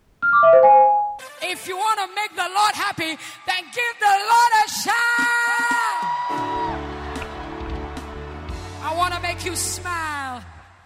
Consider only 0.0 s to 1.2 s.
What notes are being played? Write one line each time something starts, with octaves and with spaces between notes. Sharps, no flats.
F6
D6
E5
C5
G#5